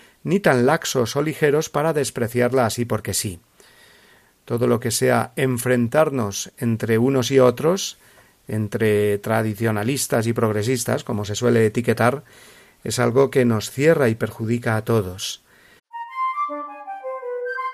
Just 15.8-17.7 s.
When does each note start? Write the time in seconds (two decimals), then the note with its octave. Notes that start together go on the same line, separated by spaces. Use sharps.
15.92 A#5
16.08 C6
16.34 D6
16.49 D4
16.68 G#5
16.86 G5
17.03 C5
17.22 B4
17.45 G6
17.57 C6